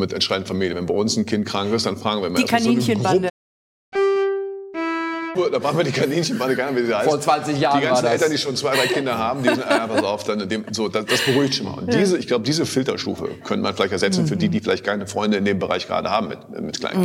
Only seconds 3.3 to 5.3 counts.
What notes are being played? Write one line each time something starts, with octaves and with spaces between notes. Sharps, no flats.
G4
E4